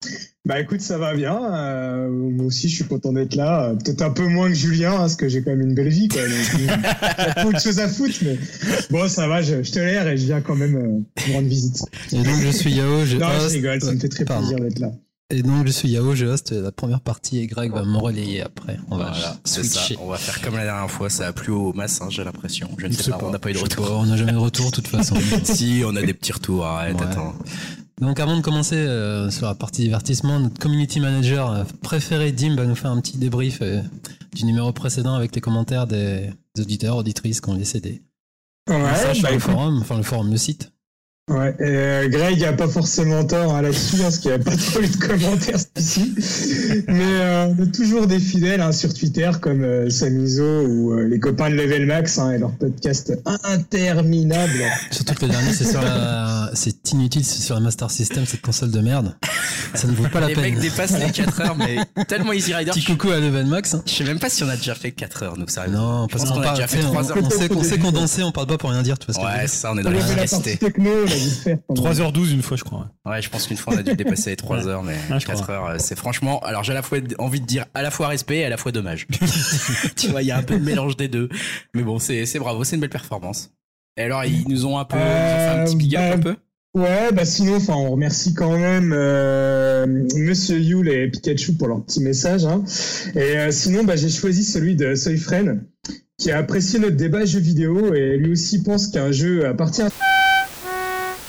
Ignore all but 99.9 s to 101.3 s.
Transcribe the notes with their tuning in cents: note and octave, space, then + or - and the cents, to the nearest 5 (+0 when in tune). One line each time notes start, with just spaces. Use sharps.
G5 -30
F#4 +10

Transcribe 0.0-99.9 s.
Bah écoute, ça va bien. Euh, moi aussi, je suis content d'être là. Euh, Peut-être un peu moins que Julien, hein, parce que j'ai quand même une belle vie, quoi. Donc, il y a beaucoup de choses à foutre, mais bon, ça va. Je, je te l'air et je viens quand même euh, me rendre visite. Et donc je suis Yao, je Non, je host. rigole. Ça me fait très Pardon. plaisir d'être là. Et donc je suis Yao, je host la première partie et Greg va me relayer après. On va Voilà, ça. switcher. On va faire comme la dernière fois. Ça a plu au masse, hein, j'ai l'impression. Je ne Je sais pas, pas. on n'a pas eu de Je retour. pas, on n'a jamais de retour de toute façon. si, on a des petits retours. Arrête, Ouais. attends. Donc avant de commencer euh, sur la partie divertissement, notre community manager euh, préféré Dim va nous faire un petit débrief euh, du numéro précédent avec les commentaires des, des auditeurs, auditrices qui ont laissé des Ouais, messages sur bah, le forum, enfin le forum, le site. Ouais. Et, euh, Greg a pas forcément tort hein, là-dessus, hein, parce qu'il n'y a pas trop eu de commentaires ici. Mais euh, on a toujours des fidèles hein, sur Twitter, comme euh, Samizo ou euh, les copains de Level Max hein, et leur podcast interminable. Surtout que le dernier, c'est sur la, c'est inutile, c'est sur la Master System, cette console de merde. Ça ne vaut pas la Les peine. mecs dépassent les 4 heures, mais tellement Easy Rider. Petit Je, coucou à Level Max. hein. je sais même pas si on a déjà fait 4 heures, nous, sérieux. Non, parce qu'on a déjà fait tu sais, on, 3 heures. on sait qu'on sait qu'on dansait, on parle pas pour rien dire, tu vois ce que Ouais, ça, on est dans la partie techno, a dû le faire. pendant- 3h12 une fois, je crois. ouais. Je pense qu'une fois on a dû dépasser les 3 heures, mais Ouais, je 4 heures, euh, c'est franchement. Alors j'ai à la fois envie de dire à la fois respect et à la fois dommage. tu vois, il y a un peu de mélange des deux. Mais bon, c'est c'est bravo, c'est une belle performance. Et alors ils nous ont un peu, ils ont fait un petit big up Euh, un peu? Ouais, bah sinon, enfin, on remercie quand même euh, Monsieur Yule et Pikachu pour leur petit message. Hein. Et euh, sinon, bah, j'ai choisi celui de Soyfren, qui a apprécié notre débat jeu vidéo et lui aussi pense qu'un jeu appartient à